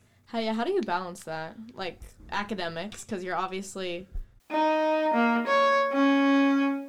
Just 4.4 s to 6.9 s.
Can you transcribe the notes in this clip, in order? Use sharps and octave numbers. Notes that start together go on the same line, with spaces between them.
D#4
A#3
C#5
C#4